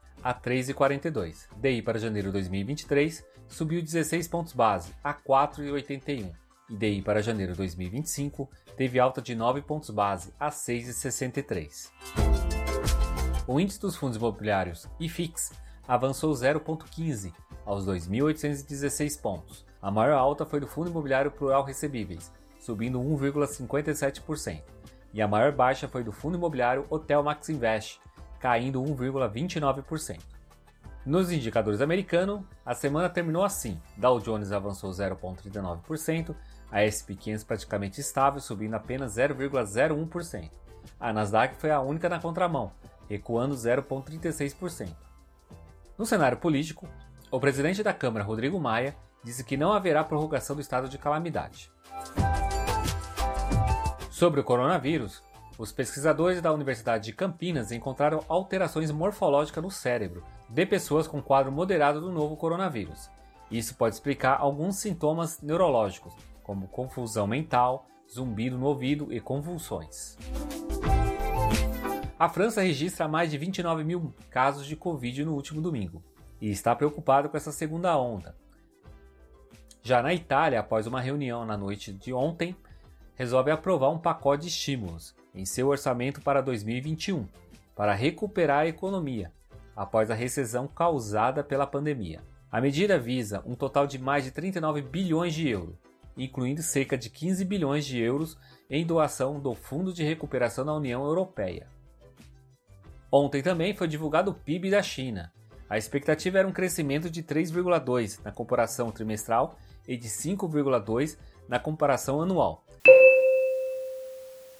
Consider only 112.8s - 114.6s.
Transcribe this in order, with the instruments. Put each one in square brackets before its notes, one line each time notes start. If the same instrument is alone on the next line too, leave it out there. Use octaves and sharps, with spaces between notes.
[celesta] C5 E7